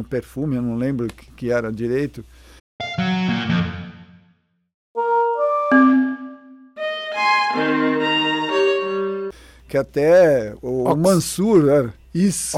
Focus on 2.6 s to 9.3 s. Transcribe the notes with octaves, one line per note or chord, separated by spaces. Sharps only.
F5
F#3
A#2
F2
A#4
D5
C4
D#5
G#5 C6
D#3 C4
D#3 A#5
G4 C#5
G3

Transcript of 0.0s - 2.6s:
perfume, eu não lembro que, que era direito.